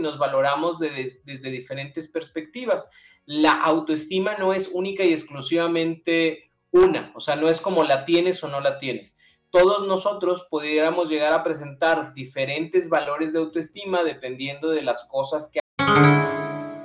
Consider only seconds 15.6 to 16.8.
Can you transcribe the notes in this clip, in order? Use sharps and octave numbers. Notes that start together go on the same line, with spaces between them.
C#4
G#3
D3
E4